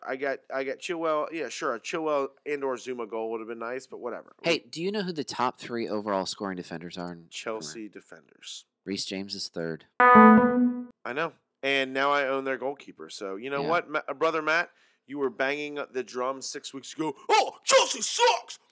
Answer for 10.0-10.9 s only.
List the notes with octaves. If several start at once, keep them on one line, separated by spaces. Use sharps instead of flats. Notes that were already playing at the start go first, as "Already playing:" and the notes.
Already playing: B3
A3
B3